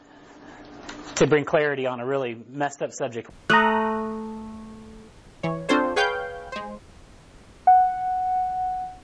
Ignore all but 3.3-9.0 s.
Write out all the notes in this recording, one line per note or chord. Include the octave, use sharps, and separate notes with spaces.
A3 A#5 D#6 F#6
E3 C#5
C4 D4 F4 A4 C5 C#5
G#4 B4 C#5 F5 G5 G6
G#3 C5
F#5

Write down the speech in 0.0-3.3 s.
to bring clarity on a really messed up subject.